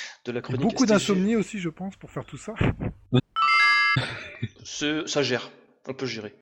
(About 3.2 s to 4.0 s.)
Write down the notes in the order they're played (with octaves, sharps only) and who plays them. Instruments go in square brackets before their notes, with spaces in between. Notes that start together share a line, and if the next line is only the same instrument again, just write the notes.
[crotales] E6
D6
C7
D6
G#6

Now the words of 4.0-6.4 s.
Ça gère, on peut gérer.